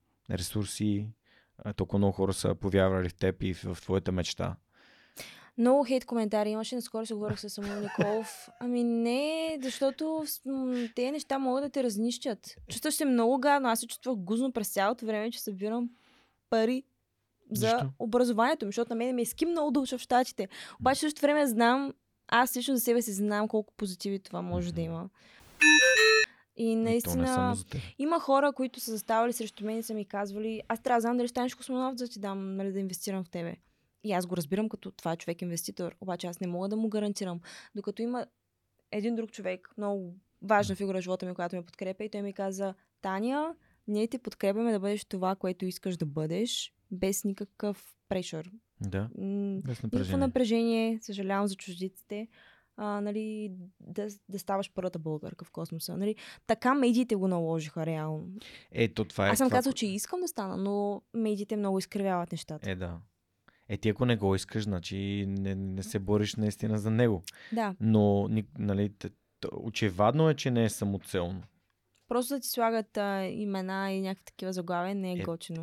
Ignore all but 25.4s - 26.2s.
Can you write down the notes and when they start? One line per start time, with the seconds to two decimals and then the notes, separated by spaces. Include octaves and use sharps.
25.61 D#4 A6 D#7 E7
25.80 C5
25.97 A4 A#6